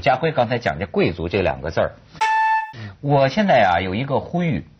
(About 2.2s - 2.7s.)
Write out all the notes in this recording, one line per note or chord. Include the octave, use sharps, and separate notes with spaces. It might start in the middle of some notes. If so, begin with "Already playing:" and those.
A5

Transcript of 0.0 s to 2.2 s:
家辉刚才讲这“贵族”这两个字儿，